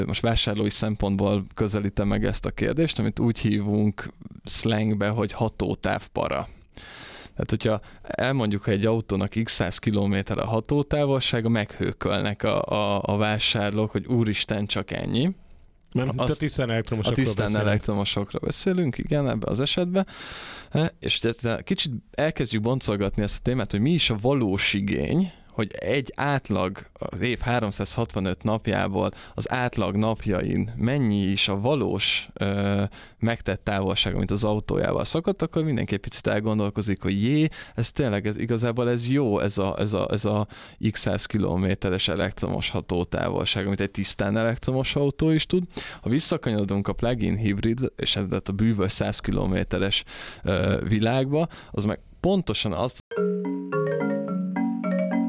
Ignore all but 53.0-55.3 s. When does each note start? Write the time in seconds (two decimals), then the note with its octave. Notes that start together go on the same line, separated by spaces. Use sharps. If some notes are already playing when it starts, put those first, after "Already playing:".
53.11 A#4
53.16 F#3 G#4
53.45 C#4
53.72 D#3 G#4
53.87 C#5
53.91 A#4
54.00 G#3 C#4
54.10 C#5
54.28 F#3
54.56 A#3 C#4
54.84 F#3 D#5
54.91 C#5
54.99 D#5
55.11 A#3 C#4